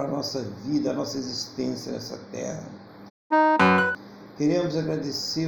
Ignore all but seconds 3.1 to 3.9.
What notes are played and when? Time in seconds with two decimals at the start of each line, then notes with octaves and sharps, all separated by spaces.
3.32 D#4
3.60 F#2 B4
3.78 F#6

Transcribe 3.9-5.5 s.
Queremos agradecer